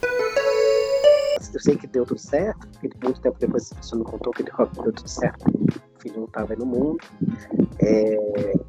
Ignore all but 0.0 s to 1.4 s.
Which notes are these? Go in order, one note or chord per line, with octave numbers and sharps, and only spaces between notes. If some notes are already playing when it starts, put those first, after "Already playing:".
B4
A4
C#5
D5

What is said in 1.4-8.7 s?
eu sei que deu tudo certo, porque muito tempo depois a pessoa me contou que deu, deu tudo certo, filho não estava no mundo. É,